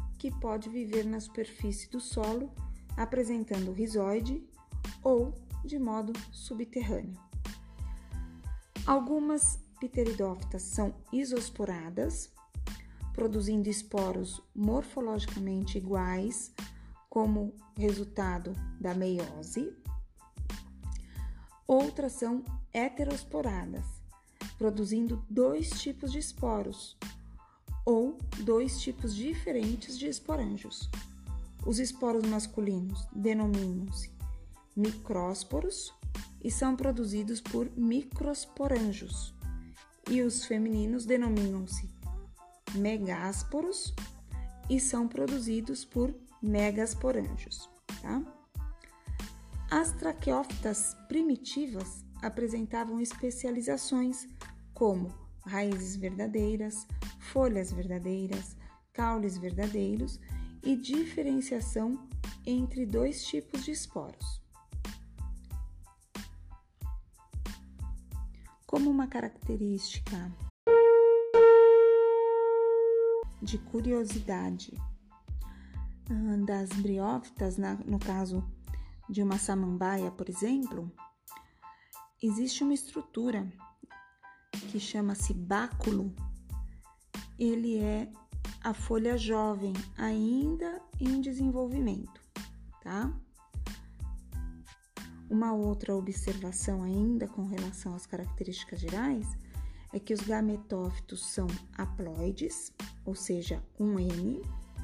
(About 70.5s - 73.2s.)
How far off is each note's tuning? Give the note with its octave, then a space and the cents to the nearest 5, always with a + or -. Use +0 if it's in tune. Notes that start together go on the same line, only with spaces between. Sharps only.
A#4 -15
A#4 -30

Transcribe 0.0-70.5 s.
que pode viver na superfície do solo, apresentando rizoide ou de modo subterrâneo. Algumas pteridófitas são isosporadas, produzindo esporos morfologicamente iguais, como resultado da meiose. Outras são heterosporadas, produzindo dois tipos de esporos, ou dois tipos diferentes de esporângios. Os esporos masculinos denominam-se micrósporos e são produzidos por microsporângios, e os femininos denominam-se megásporos e são produzidos por megasporângios, tá? As traqueófitas primitivas apresentavam especializações como raízes verdadeiras, folhas verdadeiras, caules verdadeiros e diferenciação entre dois tipos de esporos. Como uma característica